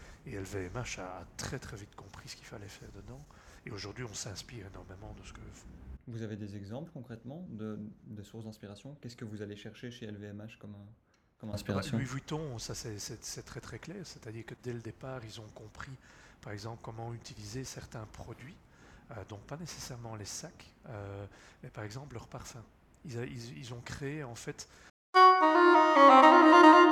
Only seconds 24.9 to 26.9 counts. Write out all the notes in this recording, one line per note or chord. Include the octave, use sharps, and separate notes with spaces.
F#4
D#4
F4
D#4
C#4
C4
D#4
F4
D#4
F4
D#4
F4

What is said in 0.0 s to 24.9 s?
Et LVMH a très très vite compris ce qu'il fallait faire dedans. Et aujourd'hui, on s'inspire énormément de ce que font. Vous avez des exemples concrètement de, sources d'inspiration? Qu'est-ce que vous allez chercher chez LVMH comme, comme inspiration Louis Vuitton, ça c'est très très clair. C'est-à-dire que dès le départ, ils ont compris, par exemple, comment utiliser certains produits. Euh, donc pas nécessairement les sacs, euh, mais par exemple leurs parfums. Ils, ils, ont créé en fait